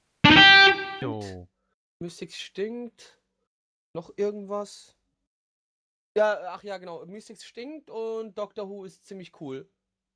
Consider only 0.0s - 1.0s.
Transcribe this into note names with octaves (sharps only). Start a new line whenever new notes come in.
D4
D#4
G4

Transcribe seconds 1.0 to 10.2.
jo. Mystic stinkt. Noch irgendwas? Ja, ach ja, genau. Mystic stinkt und Doctor Who ist ziemlich cool.